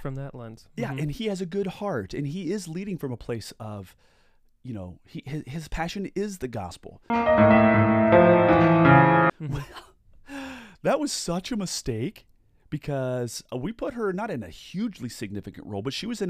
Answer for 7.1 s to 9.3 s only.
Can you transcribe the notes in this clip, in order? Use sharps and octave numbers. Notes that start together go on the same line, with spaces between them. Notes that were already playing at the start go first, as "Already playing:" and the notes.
Already playing: A#3
D#5
A2
E5
A2
F3
E3
C#3